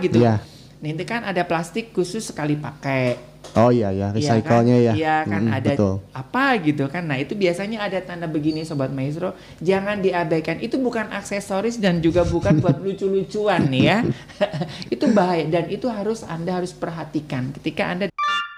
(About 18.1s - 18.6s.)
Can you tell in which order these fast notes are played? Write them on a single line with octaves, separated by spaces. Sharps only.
D6 A6 F6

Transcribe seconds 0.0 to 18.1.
gitu. Iya. Nah, ini kan ada plastik khusus sekali pakai. Oh iya ya, Iya recycle-nya kan? ya. Iya kan Mm, ada Betul. apa gitu kan. Nah, itu biasanya ada tanda begini sobat maestro, jangan diabaikan. Itu bukan aksesoris dan juga bukan buat lucu-lucuan nih ya. itu bahaya dan itu harus Anda harus perhatikan ketika Anda